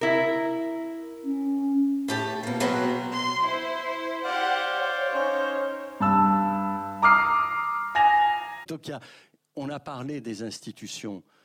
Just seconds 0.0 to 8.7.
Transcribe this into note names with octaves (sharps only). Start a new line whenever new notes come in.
E4 A#4
C#4
A2 G4 A5
B2 A#3
B2 F#3 C4 F#4 B4
C6
E4 C5
G4 C5 D5 F5 F#5
C#5
C#4 D#4 C5
G2 A5 E6
A#5 D6 D#6 F6 C7
G#5 A#6 F7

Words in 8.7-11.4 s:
Donc, on a parlé des institutions.